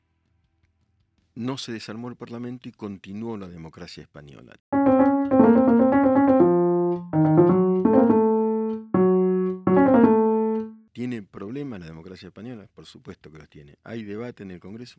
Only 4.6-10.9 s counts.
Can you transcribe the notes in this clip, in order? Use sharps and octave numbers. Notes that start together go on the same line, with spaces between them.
C#4
C4
C#4
C4
A3
A#3
C4
A#3
C4
C#4
C4
C#4
C4
F3
D#3
D#3
F3
F#3
A3
C4
A#3
A3
F#3
F#3
C#4
C4
A#3
A3